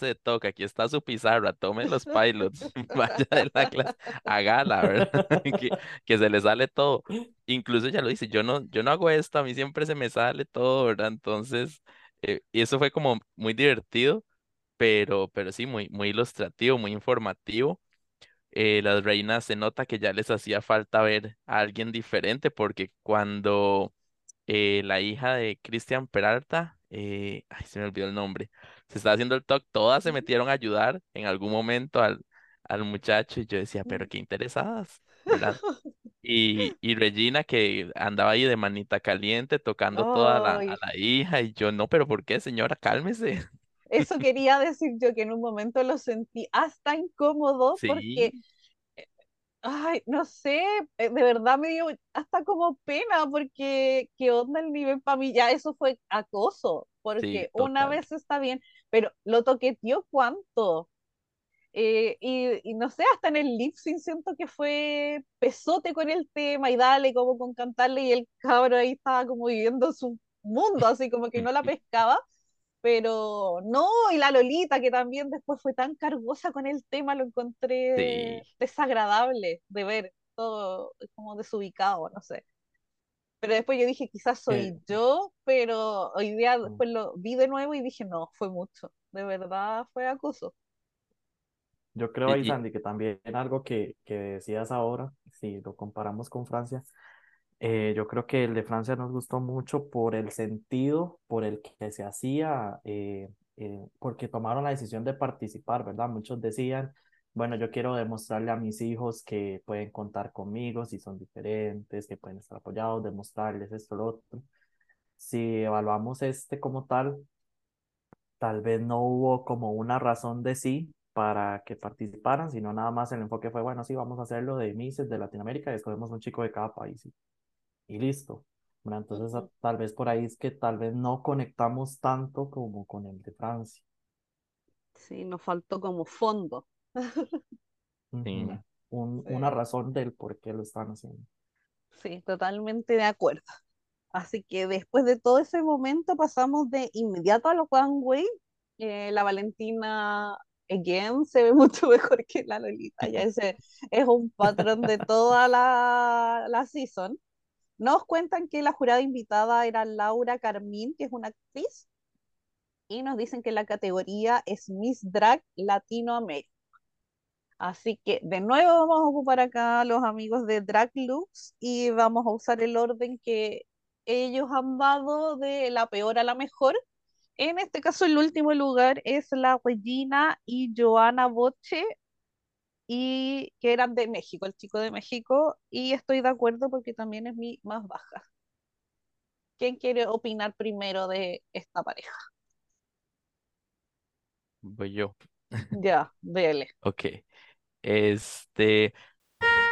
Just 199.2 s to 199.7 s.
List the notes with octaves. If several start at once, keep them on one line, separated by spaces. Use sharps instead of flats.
A#4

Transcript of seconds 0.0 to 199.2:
de toque, aquí está su pizarra, tome los pilots, vaya de la clase a Gala, ¿verdad? Que, que se le sale todo. Incluso ya lo dice, yo no, yo no hago esto, a mí siempre se me sale todo, ¿verdad? Entonces, eh, y eso fue como muy divertido, pero, pero sí, muy, muy ilustrativo, muy informativo. Eh, las reinas se nota que ya les hacía falta ver a alguien diferente porque cuando eh, la hija de Cristian Peralta, eh, ay, se me olvidó el nombre, se estaba haciendo el talk, todas se metieron a ayudar en algún momento al, al muchacho y yo decía, pero qué interesadas. Y, y Regina que andaba ahí de manita caliente tocando toda la, a la hija y yo, no, pero ¿por qué, señora? Cálmese. eso quería decir yo, que en un momento lo sentí hasta incómodo porque, Sí, ay, no sé, eh, de verdad me dio hasta como pena porque qué onda el nivel para mí, ya eso fue acoso, sí, porque una total. vez está bien, pero lo toqueteó cuánto. Eh, y, y no sé, hasta en el lip sync siento que fue pesote con el tema y dale como con cantarle y el cabro ahí estaba como viviendo su mundo, así como que no la pescaba, pero no, y la Lolita que también después fue tan cargosa con el tema, lo Sí, encontré desagradable de ver, todo como desubicado, no sé. Pero después yo dije, quizás Eh, soy yo, pero hoy día mm, después lo vi de nuevo y dije, no, fue mucho, de verdad fue acoso. yo creo y, ahí, Sandy, que también algo que, que decías ahora, si lo comparamos con Francia, eh, yo creo que el de Francia nos gustó mucho por el sentido por el que se hacía, eh, eh, porque tomaron la decisión de participar, ¿verdad? Muchos decían, bueno, yo quiero demostrarle a mis hijos que pueden contar conmigo si son diferentes, que pueden estar apoyados, demostrarles esto, lo otro. Si evaluamos este como tal, tal vez no hubo como una razón de sí para que participaran, sino nada más el enfoque fue, bueno, sí, vamos a hacerlo de Misses de Latinoamérica y escogemos un chico de cada país y, listo. Bueno, entonces a- tal vez por ahí es que tal vez no conectamos tanto como con el de Francia. Sí, nos faltó como fondo. sí. Un- una razón del por qué lo están haciendo. sí, totalmente de acuerdo. Así que después de todo ese momento pasamos de inmediato a los One Way. Eh, la Valentina, again, se ve mucho mejor que la Lolita. Ya ese es un patrón de toda la, la season. Nos cuentan que la jurada invitada era Laura Carmín, que es una actriz, y nos dicen que la categoría es Miss Drag Latinoamérica. Así que de nuevo vamos a ocupar acá a los amigos de Drag Lux y vamos a usar el orden que ellos han dado de la peor a la mejor. En este caso, el último lugar es la Regina y Joana Boche, y que eran de México, el chico de México, y estoy de acuerdo porque también es mi más baja. ¿Quién quiere opinar primero de esta pareja? voy yo. Ya, dele. Ok. Este,